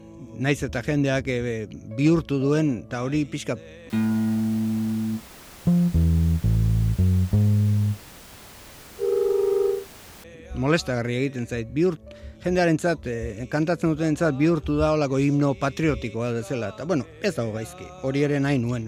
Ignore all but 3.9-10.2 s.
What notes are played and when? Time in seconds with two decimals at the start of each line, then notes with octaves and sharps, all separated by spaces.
3.93 A2
5.67 F3
5.94 E2
6.44 A1
6.99 F#2
7.33 G#2
9.00 G4 G#4 A#4